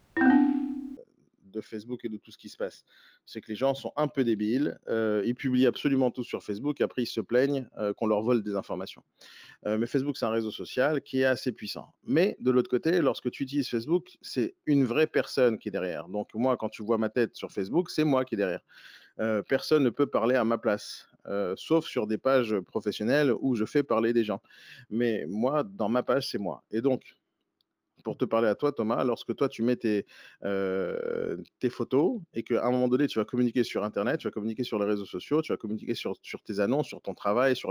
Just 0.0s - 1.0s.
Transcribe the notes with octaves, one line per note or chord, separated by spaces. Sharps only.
B3 C4 D4 E4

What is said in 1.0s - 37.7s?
de Facebook et de tout ce qui se passe. C'est que les gens sont un peu débiles, euh, ils publient absolument tout sur Facebook, après ils se plaignent euh, qu'on leur vole des informations. Euh, mais Facebook, c'est un réseau social qui est assez puissant. Mais de l'autre côté, lorsque tu utilises Facebook, c'est une vraie personne qui est derrière. Donc moi, quand tu vois ma tête sur Facebook, c'est moi qui est derrière. Personne ne peut parler à ma place, sauf sur des pages professionnelles où je fais parler des gens. Mais moi, dans ma page, c'est moi. Et donc, pour te parler à toi, Thomas, lorsque toi, tu mets tes, euh, tes photos et qu'à un moment donné, tu vas communiquer sur Internet, tu vas communiquer sur les réseaux sociaux, tu vas communiquer sur, tes annonces, sur ton travail, sur